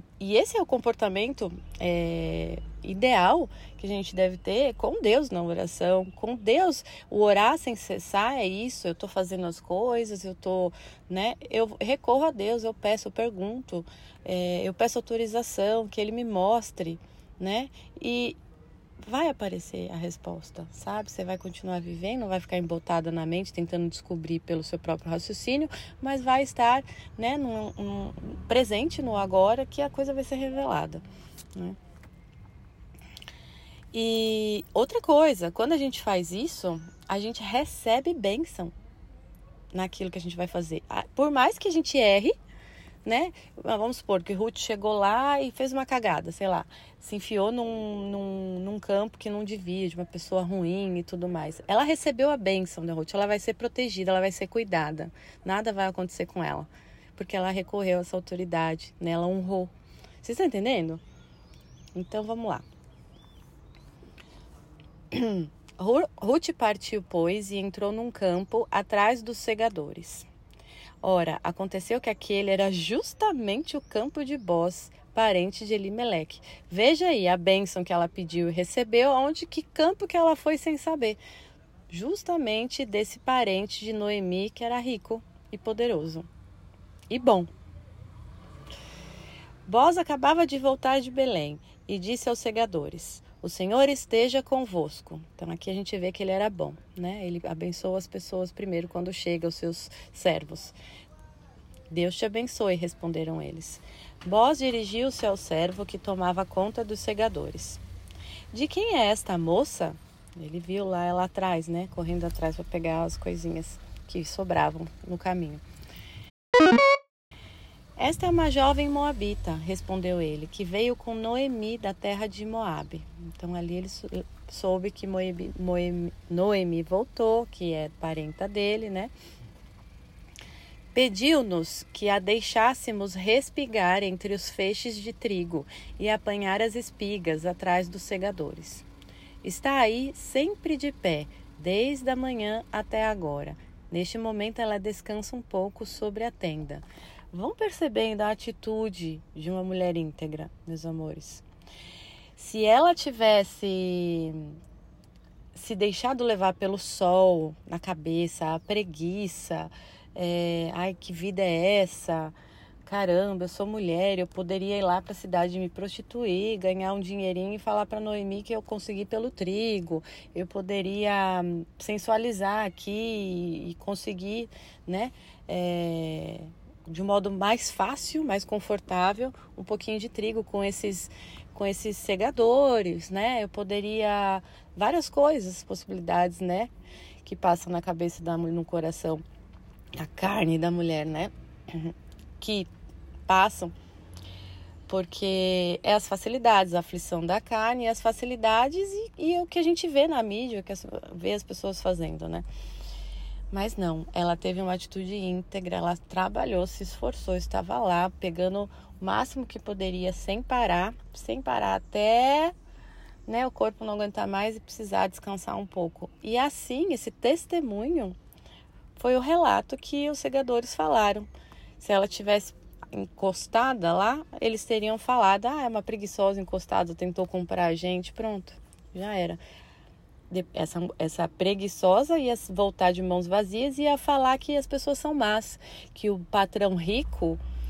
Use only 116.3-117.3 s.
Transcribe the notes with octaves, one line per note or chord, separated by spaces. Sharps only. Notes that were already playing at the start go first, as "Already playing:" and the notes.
B4
D#4
F#4
A#3
C#5